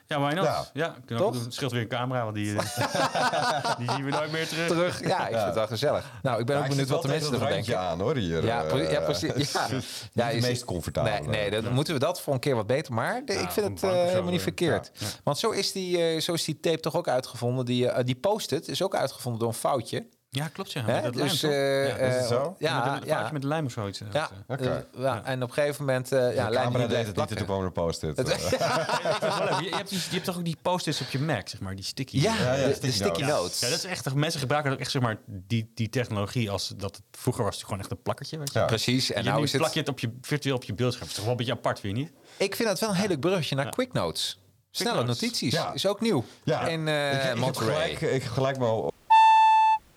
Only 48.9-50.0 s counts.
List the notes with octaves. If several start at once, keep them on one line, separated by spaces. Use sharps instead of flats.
A5